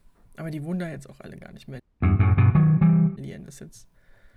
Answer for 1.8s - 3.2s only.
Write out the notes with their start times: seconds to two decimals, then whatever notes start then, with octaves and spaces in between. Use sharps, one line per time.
2.02 E2 G2
2.19 F#2 A2
2.37 G2 B2
2.55 D#3 F#3
2.81 E3 G3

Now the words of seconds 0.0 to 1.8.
aber die wohnen da jetzt auch alle gar nicht mehr.